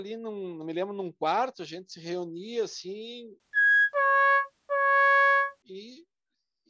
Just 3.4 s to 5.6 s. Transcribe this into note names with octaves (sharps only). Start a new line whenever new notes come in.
G#6
C#5
C#5